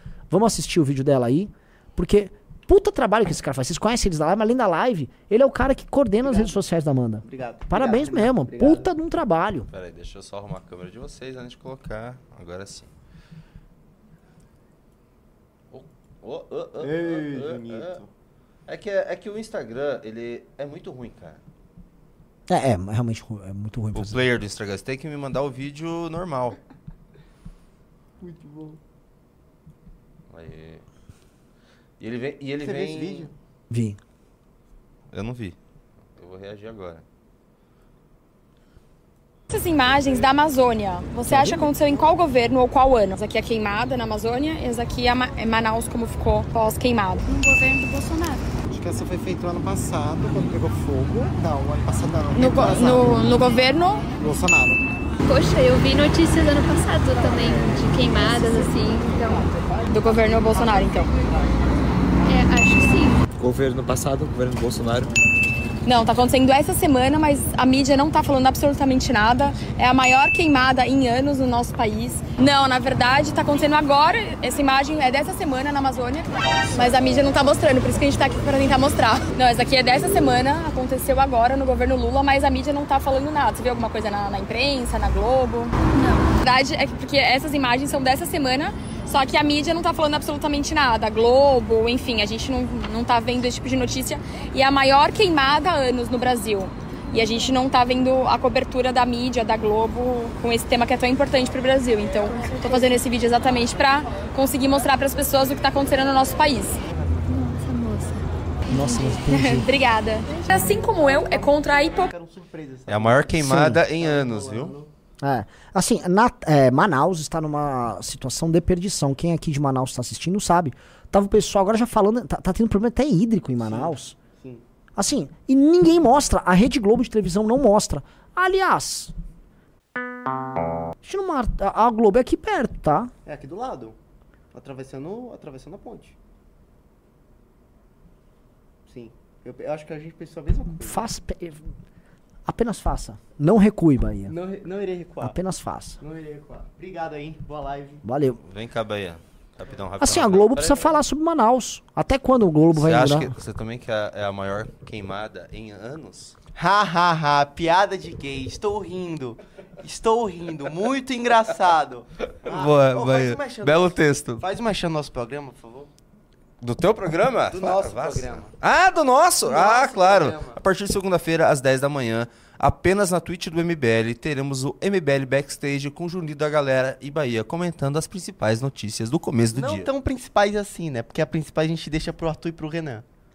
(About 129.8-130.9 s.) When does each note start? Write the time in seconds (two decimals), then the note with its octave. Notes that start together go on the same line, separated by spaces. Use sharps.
129.96 B3
130.26 C3
130.56 E2